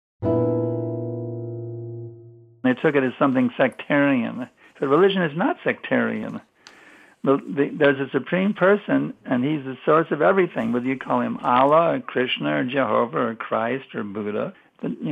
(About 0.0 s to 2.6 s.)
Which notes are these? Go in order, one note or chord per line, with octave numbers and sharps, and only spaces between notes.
A#2 B3 D4 E4